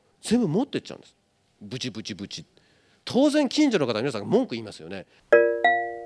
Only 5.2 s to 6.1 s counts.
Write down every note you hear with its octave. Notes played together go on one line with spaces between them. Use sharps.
F4 A#4 D5
F5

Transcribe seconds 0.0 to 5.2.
全部持ってっちゃうんです。ブチブチブチ。当然近所の方皆さん文句言いますよね。